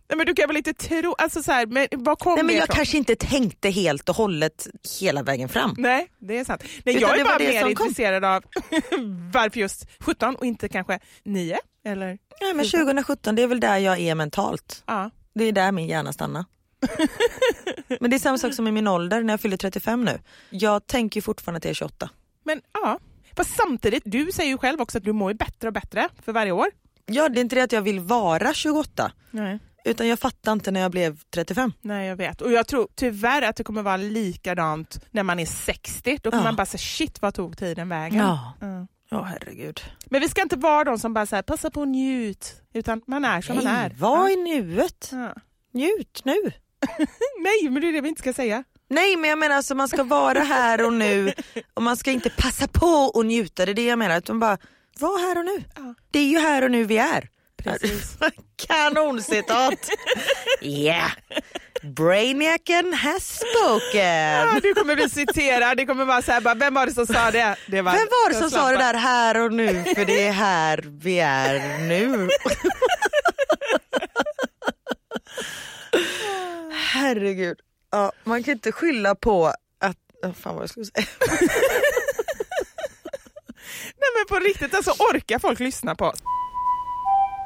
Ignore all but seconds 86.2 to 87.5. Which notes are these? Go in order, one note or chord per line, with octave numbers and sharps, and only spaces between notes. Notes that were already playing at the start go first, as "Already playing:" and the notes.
B5
B5
G5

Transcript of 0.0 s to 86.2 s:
Nej, men du kan väl inte tro... Alltså så här, men var kom Nej men det jag ifrån? kanske inte tänkte helt och hållet hela vägen fram. Nej, det är sant. Nej, Utan jag är bara mer som kom. intresserad av varför just 17 och inte kanske 9. Eller? Nej men 2017 det är väl där jag är mentalt. Ja. Det är där min hjärna stannar. men det är samma sak som i min ålder när jag fyller 35 nu. Jag tänker fortfarande att jag är 28. Men ja, fast samtidigt, du säger ju själv också att du mår bättre och bättre för varje år. Ja det är inte det att jag vill vara 28 Nej. Utan jag fattar inte när jag blev 35. Nej jag vet och jag tror tyvärr att det kommer vara likadant när man är 60. Då kommer Ja. man bara säga shit vad tog tiden vägen? Ja. Ja. Ja herregud. Men vi ska inte vara de som bara säger passa på och njut. Utan man är som man är. var Ja. i nuet. Ja. Njut nu. Nej men det är det vi inte ska säga. Nej men jag menar alltså man ska vara här och nu och man ska inte passa på och njuta, det är det jag menar. Utan bara vara här och nu. Det är ju här och nu vi är. Precis. Kanocitat! yeah! Brainiacen has spoken! Ja, du kommer bli citerad, det kommer vara så här, bara, vem var det som sa det? det var, Vem var det som sa det där här och nu? För det är här vi är nu. Herregud. Ja, man kan inte skylla på att... Oh, fan vad jag skulle säga. Nej men på riktigt, alltså orkar folk lyssna på oss?